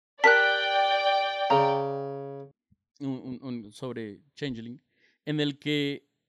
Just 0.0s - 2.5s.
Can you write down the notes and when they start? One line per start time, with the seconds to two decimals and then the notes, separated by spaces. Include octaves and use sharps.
0.24 G4 A#4 D5 G5 A5 F#6 B6
1.50 C#3 A#5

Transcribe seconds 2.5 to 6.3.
un- un- sobre Changeling, en el que,